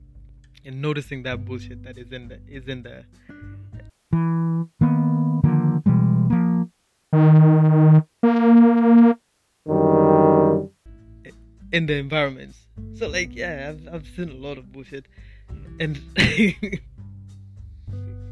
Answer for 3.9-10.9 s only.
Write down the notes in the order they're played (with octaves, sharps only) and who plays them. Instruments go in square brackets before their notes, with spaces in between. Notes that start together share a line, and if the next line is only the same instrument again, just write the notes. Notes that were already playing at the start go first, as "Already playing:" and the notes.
[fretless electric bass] E3
D#3 A#3 B3
D3 D#3 F3 A#3
B2 E3 G3 G#3
F3 A#3
[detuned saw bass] D#3
A#3
[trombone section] F#2 D3 D#3 G3